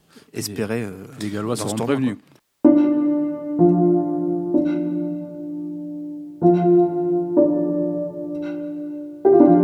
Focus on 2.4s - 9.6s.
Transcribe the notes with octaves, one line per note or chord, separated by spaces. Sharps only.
D4
F3 F4
D4
F3 F4
D4 D5
G4
F4
D4
F3 F4